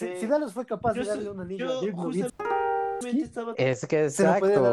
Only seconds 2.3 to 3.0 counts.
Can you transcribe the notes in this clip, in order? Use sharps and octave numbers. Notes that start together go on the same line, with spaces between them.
G#4
A#4
G4